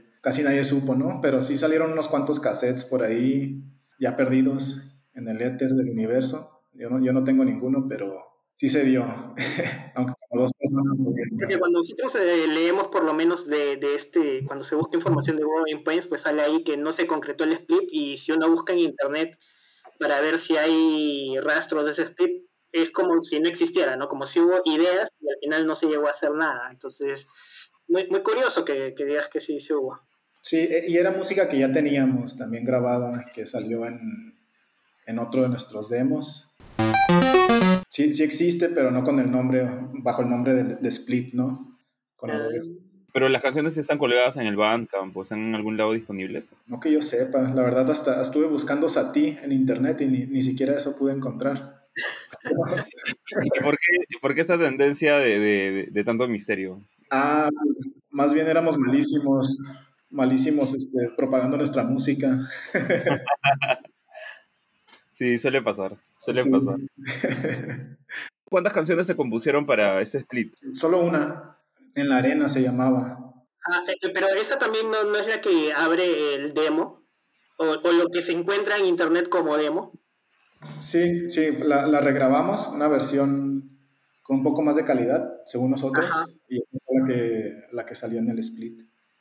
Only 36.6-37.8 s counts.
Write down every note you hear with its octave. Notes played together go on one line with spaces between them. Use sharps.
A2
G5
F3
C4
F#4
A#3
F#3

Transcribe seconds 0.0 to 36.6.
casi nadie supo, ¿no? Pero sí salieron unos cuantos cassettes por ahí ya perdidos en el éter del universo. Yo no, yo no tengo ninguno, pero sí se dio. Aunque como dos personas. Porque cuando nosotros eh, leemos por lo menos de, de, este, cuando se busca información de Growing Pains, pues sale ahí que no se concretó el split y si uno busca en internet para ver si hay rastros de ese split, es como si no existiera, ¿no? Como si hubo ideas y al final no se llegó a hacer nada. Entonces, muy, muy curioso que, que digas que sí, sí hubo. Sí, e, y era música que ya teníamos también grabada, que salió en, en otro de nuestros demos.